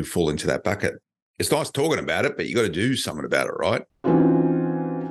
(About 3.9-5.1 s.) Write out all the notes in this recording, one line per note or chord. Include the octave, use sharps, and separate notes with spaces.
E3 C4 C#4 D#4 F4 F#4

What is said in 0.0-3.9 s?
fall into that bucket. It's nice talking about it, but you got to do something about it, right?